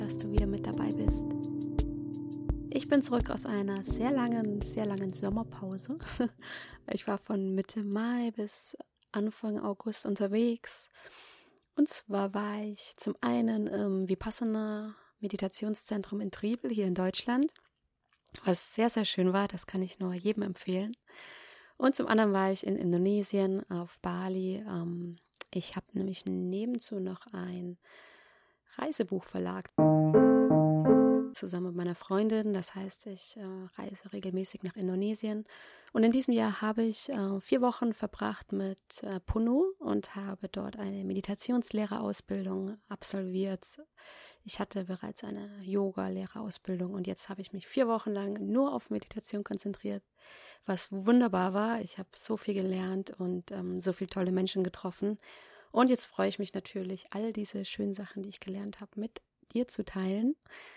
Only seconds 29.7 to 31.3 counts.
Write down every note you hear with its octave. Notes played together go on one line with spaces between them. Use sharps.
D#3
A3 C4
D#3
A3 C4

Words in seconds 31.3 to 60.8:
zusammen mit meiner Freundin. Das heißt, ich äh, reise regelmäßig nach Indonesien. Und in diesem Jahr habe ich äh, vier Wochen verbracht mit äh, Punu und habe dort eine Meditationslehrerausbildung absolviert. Ich hatte bereits eine Yoga-Lehrerausbildung und jetzt habe ich mich vier Wochen lang nur auf Meditation konzentriert, was wunderbar war. Ich habe so viel gelernt und ähm, so viele tolle Menschen getroffen. Und jetzt freue ich mich natürlich, all diese schönen Sachen, die ich gelernt habe, mit dir zu teilen.